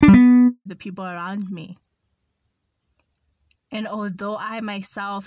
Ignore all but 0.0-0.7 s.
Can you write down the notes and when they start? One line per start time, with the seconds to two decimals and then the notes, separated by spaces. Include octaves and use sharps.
0.03 D4
0.08 G3
0.14 B3